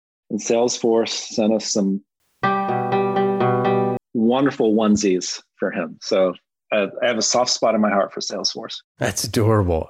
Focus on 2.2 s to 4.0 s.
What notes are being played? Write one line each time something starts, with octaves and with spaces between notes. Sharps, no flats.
G3 G4
B2
G3
G3
B2
G3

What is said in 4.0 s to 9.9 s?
wonderful onesies for him. So I have a soft spot in my heart for Salesforce. That's adorable.